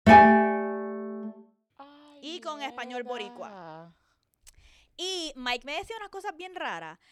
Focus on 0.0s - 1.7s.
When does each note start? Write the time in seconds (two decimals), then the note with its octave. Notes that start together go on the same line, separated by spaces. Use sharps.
0.06 A3 G4 D5 G#5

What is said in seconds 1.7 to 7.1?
Ay, y con español boricua. Y Mike me decía unas cosas bien raras.